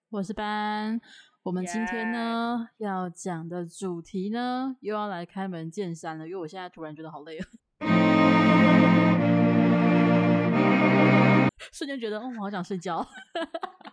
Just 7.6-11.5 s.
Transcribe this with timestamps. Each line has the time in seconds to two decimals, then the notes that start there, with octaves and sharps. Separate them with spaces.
7.84 A2 F3 C4 D#4
9.19 A#2 F3 A#3 D4
10.54 C3 G3 A#3 D#4